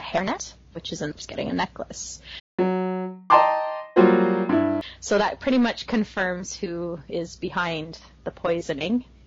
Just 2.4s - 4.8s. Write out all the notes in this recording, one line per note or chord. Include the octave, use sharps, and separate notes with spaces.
F#3
D#5 G5 A5 A#5 C6 D6
F#3 G3 A#3 F4 F#4 C5
G2 E4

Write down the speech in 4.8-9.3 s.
So that pretty much confirms who is behind the poisoning